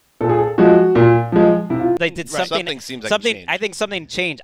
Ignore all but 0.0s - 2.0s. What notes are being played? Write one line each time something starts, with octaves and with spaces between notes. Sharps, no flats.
A#2 A4
G#4
A4
F3 G#3 F#4
A#2
F3 G#3
C3 E4
F4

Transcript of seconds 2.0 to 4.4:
Like did Right. something, something seems like something. I think something changed.